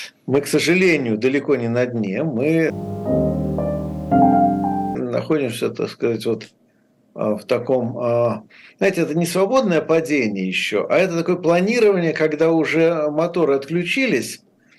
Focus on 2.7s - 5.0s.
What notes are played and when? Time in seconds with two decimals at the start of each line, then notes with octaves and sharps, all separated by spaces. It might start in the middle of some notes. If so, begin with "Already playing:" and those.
Already playing: G#1 G2 F3 G#3
3.05 D#2 D3 G3 C4 D#5
3.58 D5
4.11 F2 C3 G3 D4 F5
4.22 G5
4.32 F5
4.64 G5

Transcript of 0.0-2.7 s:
Мы, к сожалению, далеко не на дне, мы